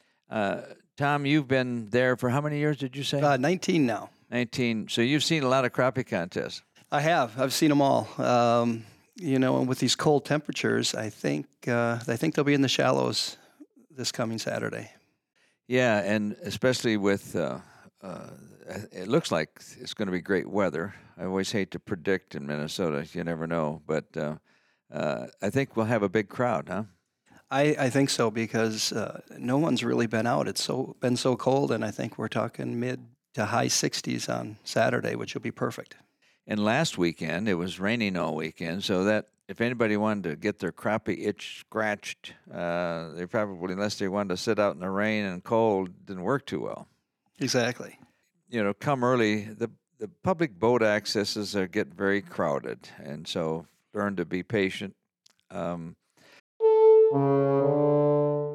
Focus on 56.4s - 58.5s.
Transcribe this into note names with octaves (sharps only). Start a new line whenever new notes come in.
A4
C#3
D3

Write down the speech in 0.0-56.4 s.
Uh, Tom, you've been there for how many years? Did you say? Uh, Nineteen now. Nineteen. So you've seen a lot of crappie contests. I have. I've seen them all. Um, you know, and with these cold temperatures, I think uh, I think they'll be in the shallows this coming Saturday. Yeah, and especially with uh, uh, it looks like it's going to be great weather. I always hate to predict in Minnesota; you never know. But uh, uh, I think we'll have a big crowd, huh? I, I think so because uh, no one's really been out. It's so been so cold, and I think we're talking mid to high 60s on Saturday, which will be perfect. And last weekend, it was raining all weekend, so that if anybody wanted to get their crappie itch scratched, uh, they probably, unless they wanted to sit out in the rain and cold, didn't work too well. Exactly. You know, come early. The the public boat accesses are get very crowded, and so learn to be patient. Um,